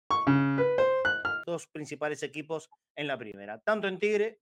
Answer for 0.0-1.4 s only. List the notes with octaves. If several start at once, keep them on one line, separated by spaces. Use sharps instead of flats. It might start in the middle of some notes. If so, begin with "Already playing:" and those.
C#6
C#3
B4
C5
F#6
F6